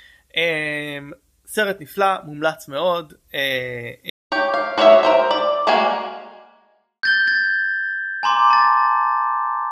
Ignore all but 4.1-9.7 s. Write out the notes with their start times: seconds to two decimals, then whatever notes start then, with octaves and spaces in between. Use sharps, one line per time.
4.32 G4 C#5
4.54 F5
4.78 F#4 C5 C#5 D#5 E5
5.03 A#4 C5 E5
5.31 D5
5.67 G3 G#3 A#3 F#4 G#5
7.03 G6 A6 G7
7.27 G#6 A6
8.23 G#5 A#5 C6 D6
8.50 A5 A6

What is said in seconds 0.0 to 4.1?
אה, סרט נפלא מומלץ מאוד.